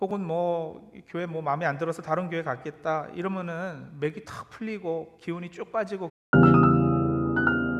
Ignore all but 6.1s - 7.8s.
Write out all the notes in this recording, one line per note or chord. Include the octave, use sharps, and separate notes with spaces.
E2 C#3 E3 G3 F6
E6
D#6
E6
F#6
F6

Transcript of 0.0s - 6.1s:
혹은 뭐 교회 뭐 마음에 안 들어서 다른 교회 갔겠다 이러면은 맥이 탁 풀리고 기운이 쭉 빠지고